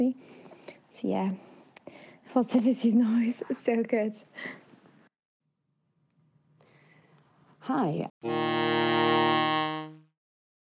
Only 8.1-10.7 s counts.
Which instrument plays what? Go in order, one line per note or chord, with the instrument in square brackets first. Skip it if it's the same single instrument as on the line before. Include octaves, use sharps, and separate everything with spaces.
[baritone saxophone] A#2 [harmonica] D#3